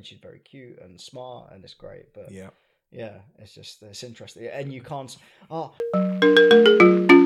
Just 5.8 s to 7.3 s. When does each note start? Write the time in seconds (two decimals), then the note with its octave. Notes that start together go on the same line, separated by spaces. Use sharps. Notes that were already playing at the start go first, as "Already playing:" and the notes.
Already playing: A#4
5.94 F#3
6.22 D4 A#4
6.37 A#4
6.51 A3 A#4
6.66 G#4
6.80 F#3 F4
7.09 C#4 F4